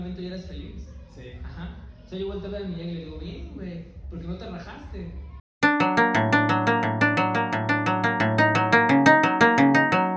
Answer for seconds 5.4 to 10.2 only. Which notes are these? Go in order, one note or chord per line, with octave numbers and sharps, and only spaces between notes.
D4
F#3
A#3
A2
D4
F#3
A#3
A2
D4
F#3
A#3
A2
D4
F#3
A#3
A2
D#4
F#3
A#3
C#3
D#4
F#3
A#3
C#3
D#4
F#3